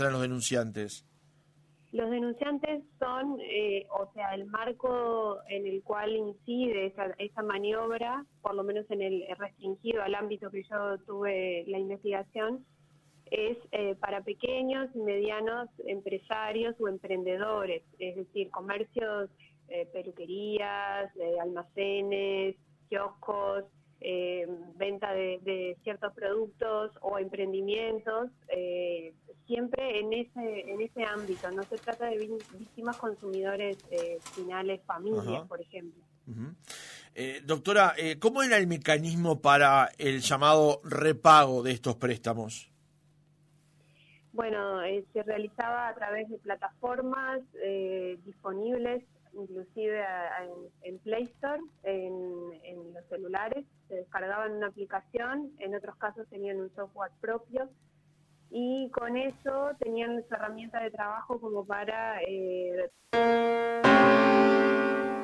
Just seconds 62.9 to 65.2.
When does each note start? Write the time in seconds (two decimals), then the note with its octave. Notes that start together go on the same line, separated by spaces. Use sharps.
63.13 A#3
63.84 C3 A3 C#4 G4 C5